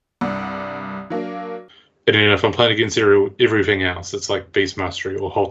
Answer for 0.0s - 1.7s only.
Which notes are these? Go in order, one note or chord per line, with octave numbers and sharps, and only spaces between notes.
C2 G2 D5 F#5
F#3 A#3 D4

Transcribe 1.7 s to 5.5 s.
And then if I'm playing against every, everything else, it's like beast mastery or hold